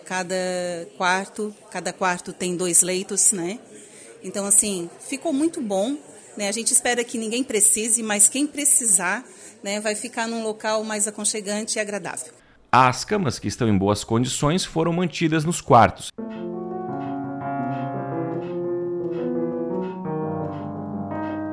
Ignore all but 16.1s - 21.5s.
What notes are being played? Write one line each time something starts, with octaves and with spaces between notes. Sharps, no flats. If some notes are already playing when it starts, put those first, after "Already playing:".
A3
F3
F#4
F#4
C#3
C#3
C#3
C#3
C3
C4
G3
E3
F3
F3
F3
F3
E3
B3
E3
E3
F#3
F#3
D#3
G2
D3
G#3
G#3
G2
D#4
D#4